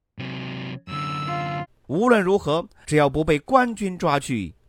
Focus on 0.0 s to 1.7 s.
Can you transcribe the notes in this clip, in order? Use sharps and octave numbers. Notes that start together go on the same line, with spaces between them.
C3 F#3
F#2 D3 E6
F4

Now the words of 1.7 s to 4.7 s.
无论如何，只要不被官军抓去。